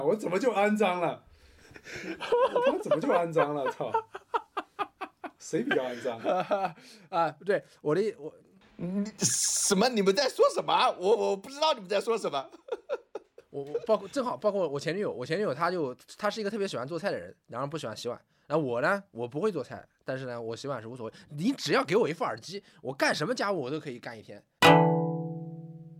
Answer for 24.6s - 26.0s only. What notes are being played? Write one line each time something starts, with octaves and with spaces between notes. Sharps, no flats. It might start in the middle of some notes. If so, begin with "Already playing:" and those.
D3 E3 B4